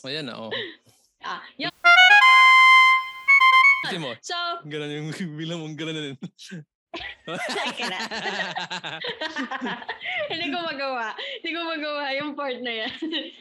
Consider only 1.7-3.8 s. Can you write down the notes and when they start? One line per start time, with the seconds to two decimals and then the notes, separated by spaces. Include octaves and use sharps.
1.85 F5
1.96 F#5
2.10 G#5
2.21 C6
3.28 C#6
3.40 C6
3.52 C6
3.64 C#6